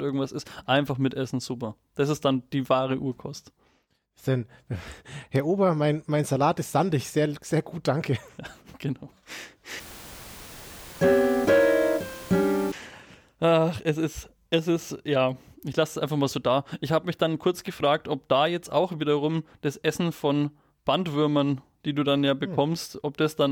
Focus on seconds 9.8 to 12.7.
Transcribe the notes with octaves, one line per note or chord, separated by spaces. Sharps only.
B3 C4 G4 C#5
D#4 E4 A#4 C5 C#5 D#5
C5
G3 C#4 D4